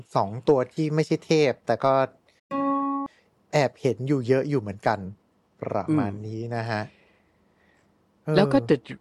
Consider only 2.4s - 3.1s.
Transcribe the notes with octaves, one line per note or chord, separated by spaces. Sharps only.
C#4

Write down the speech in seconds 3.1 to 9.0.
แอบเห็นอยู่เยอะอยู่เหมือนกันประมาณนี้นะฮะ เออแล้วก็ The